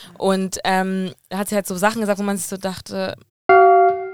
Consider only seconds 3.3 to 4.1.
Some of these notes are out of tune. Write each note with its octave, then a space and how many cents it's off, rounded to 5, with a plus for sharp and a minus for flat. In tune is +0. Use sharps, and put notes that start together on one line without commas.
F#4 +45 F5 +0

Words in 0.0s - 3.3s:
Und ähm, da hat sie halt so Sachen gesagt, wo man sich so dachte,